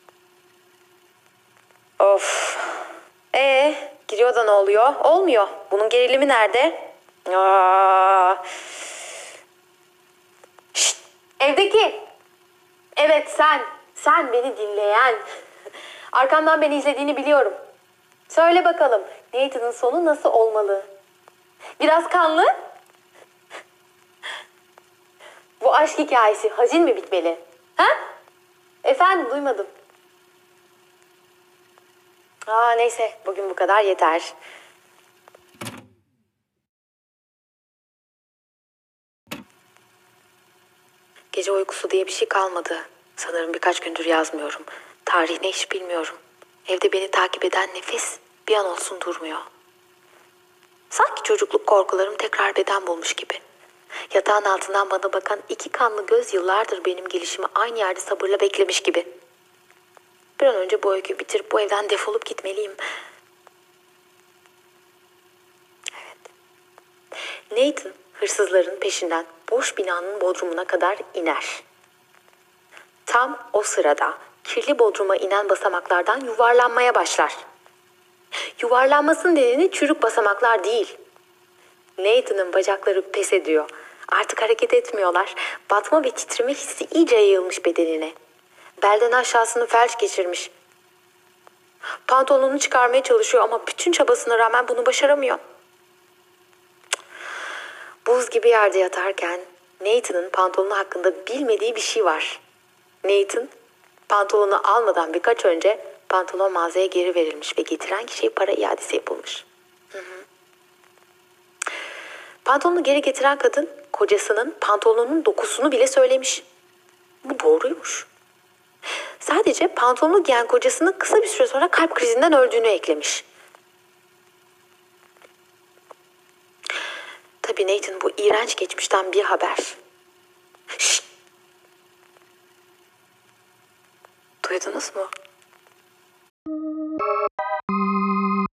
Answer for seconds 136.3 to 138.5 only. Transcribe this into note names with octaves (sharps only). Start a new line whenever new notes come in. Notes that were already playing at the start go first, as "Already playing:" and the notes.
D#4
G#4 D5 D#5 C#6 E6
D#5 G5 B5
G3 C6 D#6